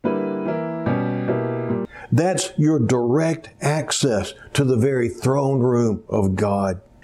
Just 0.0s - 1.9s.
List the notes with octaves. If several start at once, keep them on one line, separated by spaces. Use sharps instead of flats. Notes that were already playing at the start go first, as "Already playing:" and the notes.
D3 G3 A#3 E4 B4
E3 A#3 E4 A#4
B2 G3 C#4 G4
B2 A#3 E4 G4
A#2 G3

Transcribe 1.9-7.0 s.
That's your direct access to the very throne room of God.